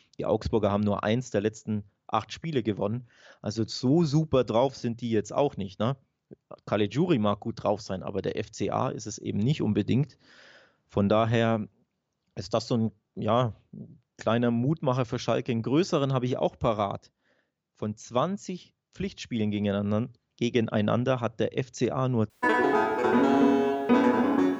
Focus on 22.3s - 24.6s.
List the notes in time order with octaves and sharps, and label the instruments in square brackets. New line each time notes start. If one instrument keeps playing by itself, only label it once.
[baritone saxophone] B3 [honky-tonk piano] D#4
[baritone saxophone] A3
B3
[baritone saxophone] C#3 [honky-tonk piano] F#4
[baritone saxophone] A2 [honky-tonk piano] G#4
[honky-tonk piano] A4
[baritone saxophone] B2
[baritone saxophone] A2 [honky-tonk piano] F#4
[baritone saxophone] B2 [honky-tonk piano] B3
[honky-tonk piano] C#4
[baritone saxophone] C#3
[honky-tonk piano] C#4
B3
C#4
B3
[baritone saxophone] A2 [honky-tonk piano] C#4
[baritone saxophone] B2
A2
[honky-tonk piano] B3
[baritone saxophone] G#2 [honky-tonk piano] C#4
[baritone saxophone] F#3 [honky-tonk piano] C#4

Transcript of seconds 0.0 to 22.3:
die Augsburger haben nur eins der letzten acht Spiele gewonnen. Also so super drauf sind die jetzt auch nicht. Ne? Caligiuri mag gut drauf sein, aber der FCA ist es eben nicht unbedingt. Von daher ist das so ein ja, kleiner Mutmacher für Schalke. Einen größeren habe ich auch parat. Von 20 Pflichtspielen gegeneinander gegeneinander hat der FCA nur